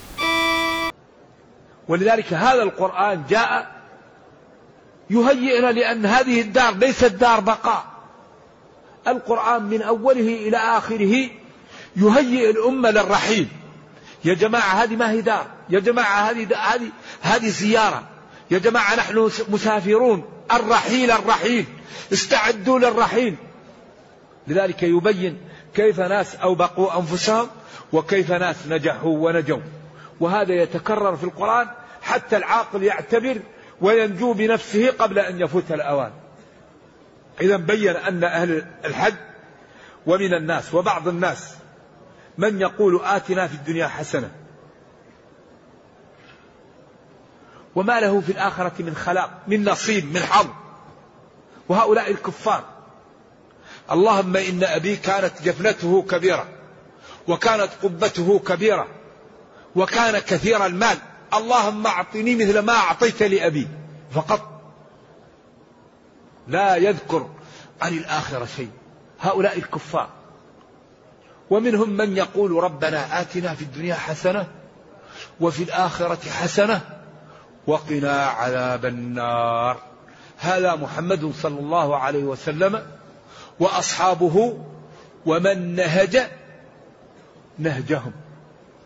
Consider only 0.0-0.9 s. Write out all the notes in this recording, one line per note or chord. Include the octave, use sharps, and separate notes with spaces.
E4 D6